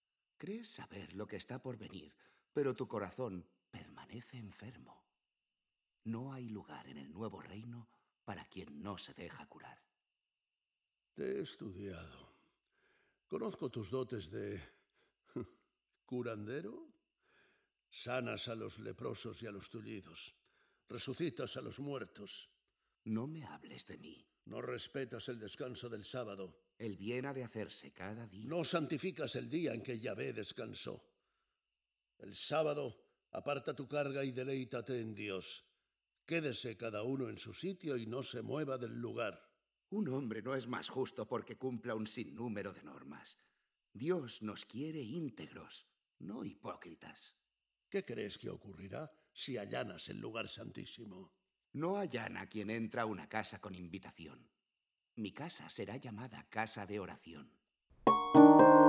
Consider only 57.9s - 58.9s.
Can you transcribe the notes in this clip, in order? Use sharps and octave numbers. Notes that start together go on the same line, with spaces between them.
C#6
D#3 D4
C5